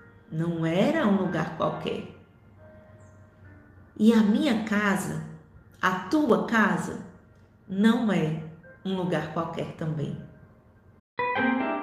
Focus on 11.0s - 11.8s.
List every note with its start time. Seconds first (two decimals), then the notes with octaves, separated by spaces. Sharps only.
11.19 B4
11.36 A#3 C4 G#4 C5 G5
11.60 G#3 D4 E4 G4 A#4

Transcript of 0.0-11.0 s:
não era um lugar qualquer. E a minha casa, a tua casa, não é um lugar qualquer também.